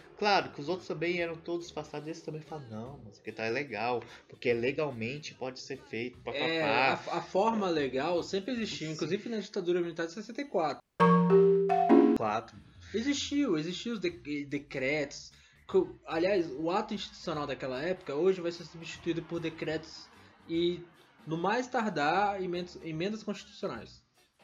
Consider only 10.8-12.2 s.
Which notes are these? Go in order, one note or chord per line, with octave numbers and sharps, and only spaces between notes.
F3 A#4 A#5 C#6
G4
F5 F#5
A#3 C#4 D4 E4 F4 G#4